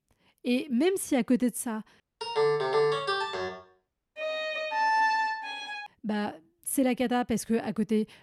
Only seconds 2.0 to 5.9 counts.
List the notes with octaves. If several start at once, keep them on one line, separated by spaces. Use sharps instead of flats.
A#4
D3
C3
D3
C#4
G4
A5
F#2
D#5
A5
G#5